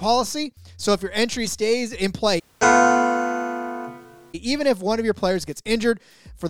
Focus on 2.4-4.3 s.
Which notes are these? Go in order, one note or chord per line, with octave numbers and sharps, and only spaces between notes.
A3 B3 F4